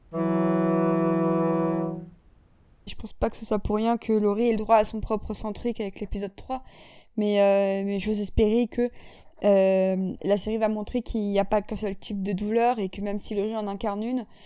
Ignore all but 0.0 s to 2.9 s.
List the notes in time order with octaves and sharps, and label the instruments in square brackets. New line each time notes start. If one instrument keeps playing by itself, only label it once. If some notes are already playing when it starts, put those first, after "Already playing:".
[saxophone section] E3 F#3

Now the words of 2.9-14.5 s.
je pense pas que ce soit pour rien que Laurie ait le droit à son propre centrique avec l'épisode 3, mais, euh, mais j'ose espérer que euh, la série va montrer qu'il n'y a pas qu'un seul type de douleur, et que même si Laurie en incarne une,